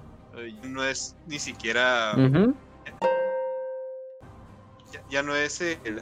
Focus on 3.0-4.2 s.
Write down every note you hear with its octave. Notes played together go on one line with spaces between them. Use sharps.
C5 A#5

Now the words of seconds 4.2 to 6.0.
Ya, no es el.